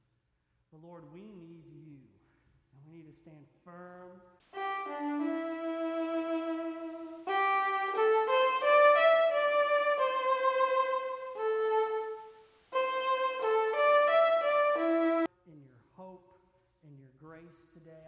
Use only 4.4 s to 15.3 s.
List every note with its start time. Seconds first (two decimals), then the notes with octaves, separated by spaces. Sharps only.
4.54 G4
4.88 D4
5.23 E4
7.27 G4
7.95 A4
8.29 C5
8.63 D5
8.98 E5
9.32 D5
10.00 C5
11.37 A4
12.73 C5
13.41 A4
13.75 D5
14.09 E5
14.43 D5
14.78 E4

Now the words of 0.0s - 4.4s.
But Lord, we need you. And we need to stand firm